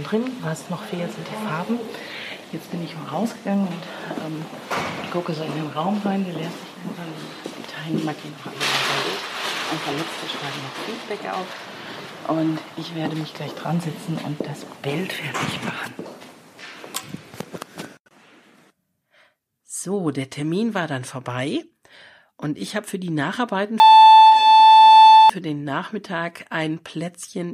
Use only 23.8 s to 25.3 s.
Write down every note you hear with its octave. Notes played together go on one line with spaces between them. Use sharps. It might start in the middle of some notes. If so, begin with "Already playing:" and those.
Already playing: A5
A5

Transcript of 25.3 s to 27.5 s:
für den Nachmittag ein Plätzchen